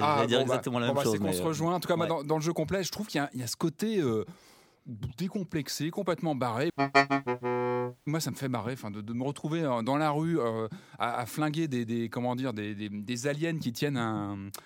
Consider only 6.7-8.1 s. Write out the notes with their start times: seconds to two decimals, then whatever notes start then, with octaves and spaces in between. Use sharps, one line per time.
6.78 C#3
6.94 C#3
7.10 C#3
7.27 B2
7.43 B2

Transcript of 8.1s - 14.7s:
Moi, ça me fait marrer, enfin, de, de, me retrouver euh, dans la rue euh, à, à, flinguer des, des comment dire, des, des, des, aliens qui tiennent un,